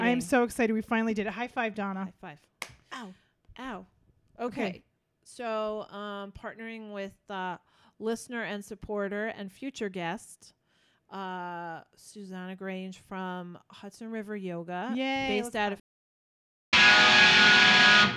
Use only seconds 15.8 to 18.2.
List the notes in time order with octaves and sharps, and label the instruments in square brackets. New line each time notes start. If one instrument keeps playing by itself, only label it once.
[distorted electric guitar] B2 G#3